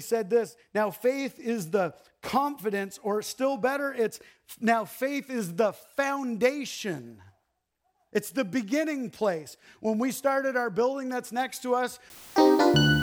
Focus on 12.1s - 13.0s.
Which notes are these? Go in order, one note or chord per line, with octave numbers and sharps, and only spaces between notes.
C4 D#4 G4
D4 F4 B4
D2 F#6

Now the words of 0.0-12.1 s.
said this now faith is the confidence or still better it's now faith is the foundation it's the beginning place. When we started our building that's next to us,